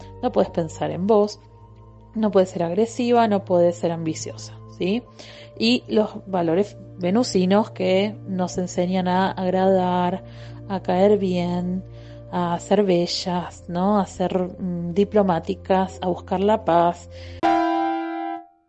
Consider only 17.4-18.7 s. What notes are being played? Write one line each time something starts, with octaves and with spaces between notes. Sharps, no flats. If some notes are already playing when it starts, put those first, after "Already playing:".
E4 F5 G5